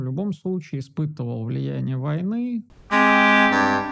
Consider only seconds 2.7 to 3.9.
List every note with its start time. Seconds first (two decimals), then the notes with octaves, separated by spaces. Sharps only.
2.92 G#3 C4 G4
3.51 G2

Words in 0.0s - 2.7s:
в любом случае испытывал влияние войны